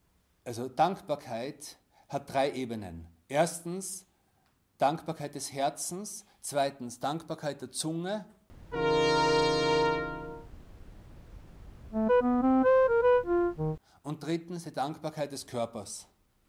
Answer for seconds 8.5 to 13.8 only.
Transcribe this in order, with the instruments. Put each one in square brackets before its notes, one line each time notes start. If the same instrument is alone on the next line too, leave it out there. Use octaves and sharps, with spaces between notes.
[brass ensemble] C#3 E3 D#4 F4 A#4
[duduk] A3
B4
B3
C4
C5
A#4
B4
F4
D#3